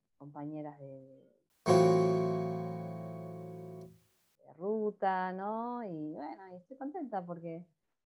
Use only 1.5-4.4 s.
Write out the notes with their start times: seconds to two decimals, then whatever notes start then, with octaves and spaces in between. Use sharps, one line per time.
1.66 A2 E3 F#3 C4 F4 F#4